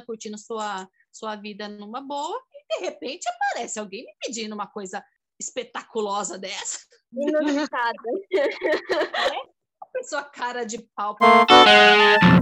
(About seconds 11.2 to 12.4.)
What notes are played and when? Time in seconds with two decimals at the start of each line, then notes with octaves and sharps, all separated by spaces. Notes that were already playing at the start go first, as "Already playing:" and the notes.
11.21 A3 A#3 C6
11.50 B3 D4 F#4 A4
11.66 G#3 F#5
12.00 A5
12.22 B1 F2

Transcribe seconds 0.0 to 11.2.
curtindo sua, sua vida numa boa, e de repente aparece alguém me pedindo uma coisa espetaculosa dessa. Inusitada. A pessoa cara de pau